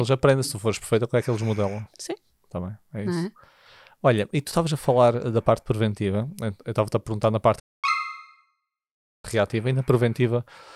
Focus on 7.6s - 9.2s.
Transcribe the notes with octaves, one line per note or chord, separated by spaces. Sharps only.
C#6 D#6 E6 C7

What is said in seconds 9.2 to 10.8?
reativa, e na preventiva,